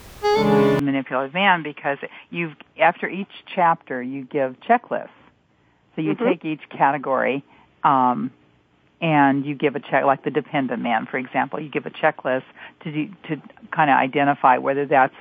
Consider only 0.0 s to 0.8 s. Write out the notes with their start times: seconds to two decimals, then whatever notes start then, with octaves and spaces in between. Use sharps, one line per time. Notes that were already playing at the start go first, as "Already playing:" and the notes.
0.24 G#4
0.35 C#3 E3 G#3 D4 A4